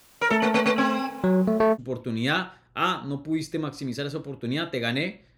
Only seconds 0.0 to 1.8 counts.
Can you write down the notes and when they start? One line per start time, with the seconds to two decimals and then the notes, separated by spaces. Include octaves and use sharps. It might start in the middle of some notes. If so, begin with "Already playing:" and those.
0.21 A#4
0.30 A3 A4
0.42 A#3
0.54 A#3
0.66 A#3
0.78 C4
1.24 F#3
1.47 A3
1.60 A3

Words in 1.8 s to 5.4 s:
oportunidad. Ah, no pudiste maximizar esa oportunidad, te gané.